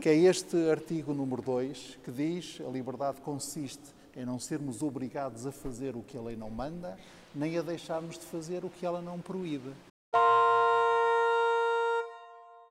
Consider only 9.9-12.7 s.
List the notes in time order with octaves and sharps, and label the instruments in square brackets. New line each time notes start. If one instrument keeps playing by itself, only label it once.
[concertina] A#4 [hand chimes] F5 C6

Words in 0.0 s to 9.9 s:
que é este artigo número 2, que diz a liberdade consiste é não sermos obrigados a fazer o que a lei não manda, nem a deixarmos de fazer o que ela não proíbe.